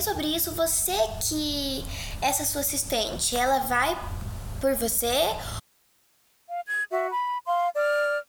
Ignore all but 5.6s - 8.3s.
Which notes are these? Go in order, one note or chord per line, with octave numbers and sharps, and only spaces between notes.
F5
G#6
F#4 E5
B5
F5 C6
D5 F6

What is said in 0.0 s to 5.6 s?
sobre isso, você que essa sua assistente, ela vai por você